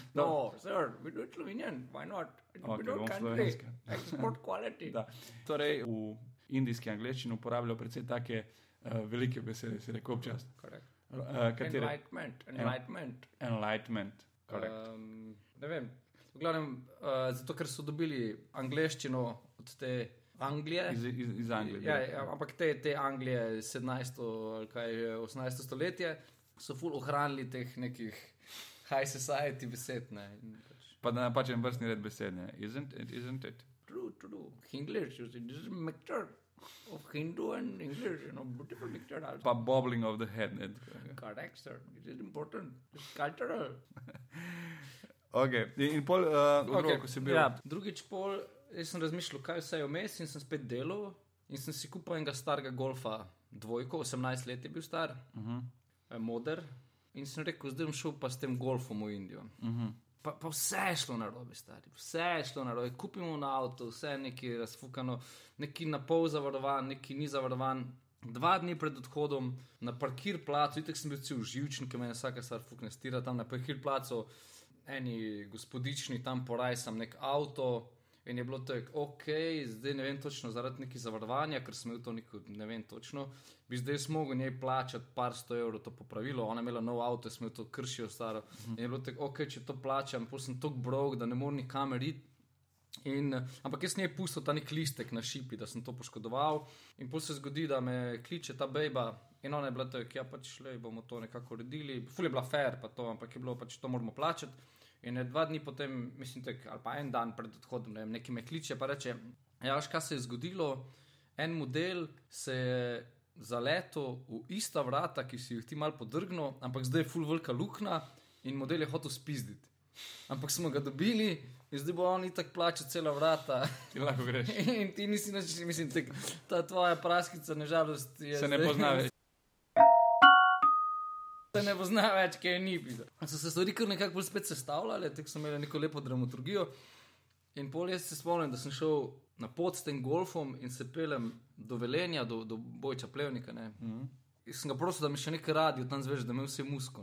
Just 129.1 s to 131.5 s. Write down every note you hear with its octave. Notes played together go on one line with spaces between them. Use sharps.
E5 F5 A#5
F#5 C#6 F6 F#6 F#7
D#6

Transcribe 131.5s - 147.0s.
Se ne pozna več, kaj je ni. pizda. So se stvari kar nekako bolj spet sestavljale, tako so imeli neko lepo dramaturgijo. In pol jaz se spomnim, da sem šel na pot s tem golfom in se pelem do Velenja, do, do Bojča Plevnika. Mm -hmm. In sem ga prosil, da mi še nekaj radio tam zveš, da me vse musko.